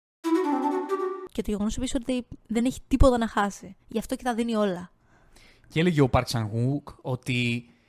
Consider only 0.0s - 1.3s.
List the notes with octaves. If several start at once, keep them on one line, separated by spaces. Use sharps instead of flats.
E4
F#4
D4
C4
D4
F#4
G4
F#4